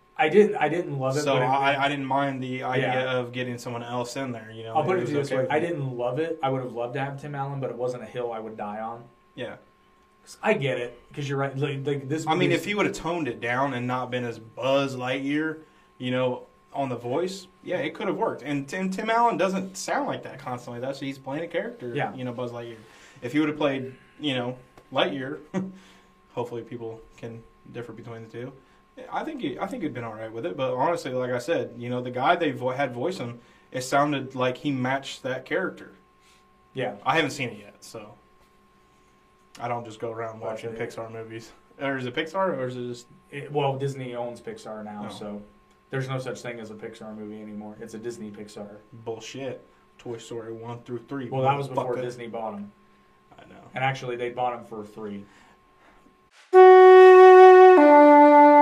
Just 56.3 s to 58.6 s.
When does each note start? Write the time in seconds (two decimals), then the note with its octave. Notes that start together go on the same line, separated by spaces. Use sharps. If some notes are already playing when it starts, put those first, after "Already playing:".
56.53 F#4
57.77 D4